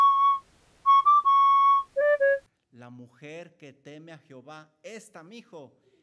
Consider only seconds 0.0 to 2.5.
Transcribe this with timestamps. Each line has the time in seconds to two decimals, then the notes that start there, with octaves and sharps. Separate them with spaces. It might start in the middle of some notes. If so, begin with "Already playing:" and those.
Already playing: C#6
0.86 C#6
1.05 D6
1.25 C#6
1.96 C#5
2.01 D5
2.20 C#5